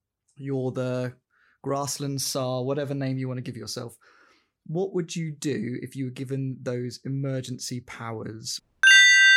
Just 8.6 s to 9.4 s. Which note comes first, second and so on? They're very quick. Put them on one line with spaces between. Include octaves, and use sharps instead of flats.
G6 F7 B6